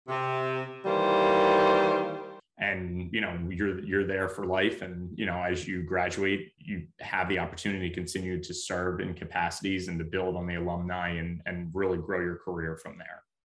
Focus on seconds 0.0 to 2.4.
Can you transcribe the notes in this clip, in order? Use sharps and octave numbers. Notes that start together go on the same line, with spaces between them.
C3
D#3 E3 G3 A#3 C5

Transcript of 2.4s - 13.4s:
and you know you're you're there for life. And you know as you graduate you have the opportunity to continue to serve in capacities and to build on the alumni and and really grow your career from there.